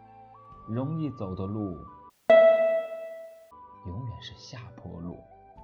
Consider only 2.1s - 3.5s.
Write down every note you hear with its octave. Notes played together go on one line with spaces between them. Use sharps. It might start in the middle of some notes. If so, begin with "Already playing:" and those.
E5